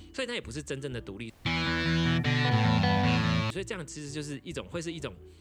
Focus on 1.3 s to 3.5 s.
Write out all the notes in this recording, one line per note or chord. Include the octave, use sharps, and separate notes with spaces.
E2 E3
E2
E2
B2
B2 D3
B3
A2
E2
G2
B3
E2 A2
E2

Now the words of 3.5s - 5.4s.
所以这样其实就是一种，会是一种。